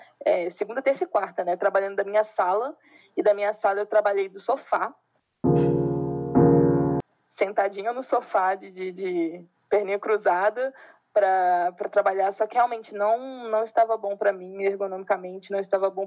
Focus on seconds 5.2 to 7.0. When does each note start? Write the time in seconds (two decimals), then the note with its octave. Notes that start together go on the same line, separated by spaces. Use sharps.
5.44 D#2 C#3 F3
6.35 D#2 C#3 F3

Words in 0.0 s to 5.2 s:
é, segunda, terça e quarta, né? Trabalhando da minha sala. E da minha sala eu trabalhei do sofá,